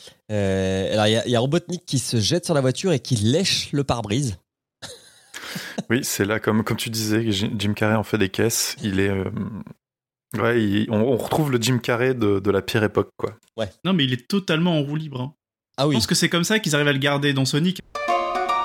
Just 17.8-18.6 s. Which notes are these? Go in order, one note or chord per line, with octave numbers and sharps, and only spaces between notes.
D5 D6
F4 C#5 D#5
F#4 D6
A#5 D6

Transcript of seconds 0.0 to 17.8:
Euh, alors, il y, a- il y a Robotnik qui se jette sur la voiture et qui lèche le pare-brise. Oui, c'est là, comme, comme tu disais, Jim Carrey en fait des caisses. Il est, euh, Ouais, il- on, on retrouve le Jim Carrey de, de la pire époque, quoi. Non, mais il est totalement en roue libre. hein. Ah Je oui, pense que c'est comme ça qu'ils arrivent à le garder dans Sonic,